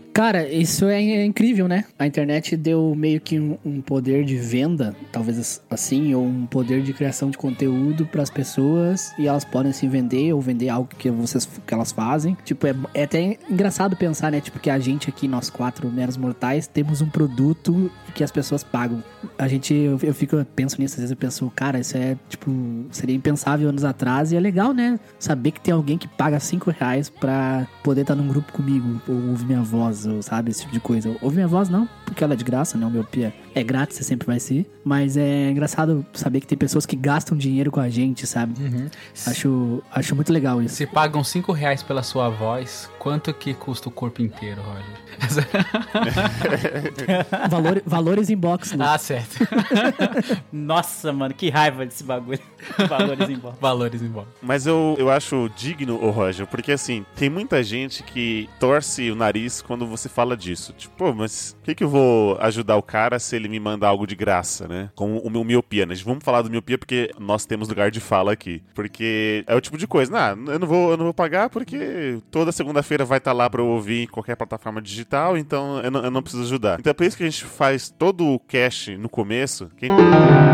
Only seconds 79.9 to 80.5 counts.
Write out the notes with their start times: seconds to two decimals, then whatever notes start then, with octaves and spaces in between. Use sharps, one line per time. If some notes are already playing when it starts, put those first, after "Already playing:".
Already playing: G3
79.98 F3
80.12 D#3
80.23 C3
80.29 D3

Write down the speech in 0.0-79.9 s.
Cara, isso é, é incrível, né? A internet deu meio que um, um poder de venda, talvez assim, ou um poder de criação de conteúdo para as pessoas e elas podem se vender ou vender algo que vocês que elas fazem. Tipo, é, é até engraçado pensar, né? Tipo, que a gente aqui, nós quatro meros mortais, temos um produto que as pessoas pagam. A gente, eu, eu fico, eu penso nisso, às vezes eu penso, cara, isso é, tipo, seria impensável anos atrás e é legal, né? Saber que tem alguém que paga cinco reais pra poder estar num grupo comigo, ou ouvir minha voz, ou sabe, esse tipo de coisa. Ouvir minha voz não, porque ela é de graça, né? O meu pia é grátis, você sempre vai ser. Mas é engraçado saber que tem pessoas que gastam dinheiro com a gente, sabe? Acho, acho muito legal isso. Se pagam 5 reais pela sua voz, quanto que custa o corpo inteiro, Roger? Valor, valores em box, Lu. ah, certo. Nossa, mano, que raiva desse bagulho. Valores em volta. Valores em volta. Mas eu, eu acho digno, ô Roger, porque assim, tem muita gente que torce o nariz quando você fala disso. Tipo, pô, mas por que, que eu vou ajudar o cara se ele me manda algo de graça, né? Com o meu miopia, né? Vamos falar do miopia porque nós temos lugar de fala aqui. Porque é o tipo de coisa, não, eu não vou, eu não vou pagar porque toda segunda-feira vai estar lá pra eu ouvir em qualquer plataforma digital, então eu não, eu não preciso ajudar. Então é por isso que a gente faz todo o cash no começo, que a